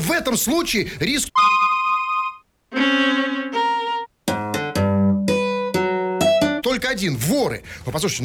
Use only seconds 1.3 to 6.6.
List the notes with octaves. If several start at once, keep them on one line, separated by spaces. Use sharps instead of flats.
C6 D#6 D#7
C4 C#4
A#4
G#2
D3
G2
B4
F#3
E5
D4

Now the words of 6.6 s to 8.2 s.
только один– воры. Ну послушайте,